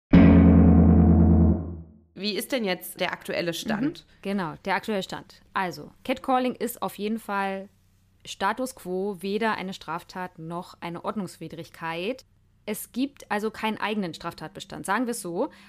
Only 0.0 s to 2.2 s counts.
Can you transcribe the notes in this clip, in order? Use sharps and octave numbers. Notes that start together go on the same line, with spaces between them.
E2 F3 A3 C#4